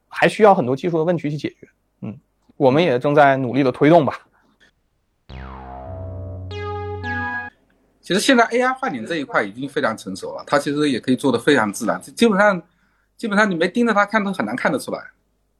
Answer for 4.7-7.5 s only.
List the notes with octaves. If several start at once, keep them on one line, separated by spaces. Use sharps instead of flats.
C2
F#2
G#4
B3 G#5